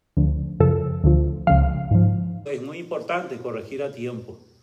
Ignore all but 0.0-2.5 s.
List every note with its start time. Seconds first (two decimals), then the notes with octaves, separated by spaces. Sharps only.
0.17 D2 D3 F3
0.60 F#2 C#3 F3 A4
1.04 D2 D3 F3
1.47 C#2 C#3 F3 F5
1.91 G#2 F3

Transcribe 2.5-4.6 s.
es muy importante corregir a tiempo.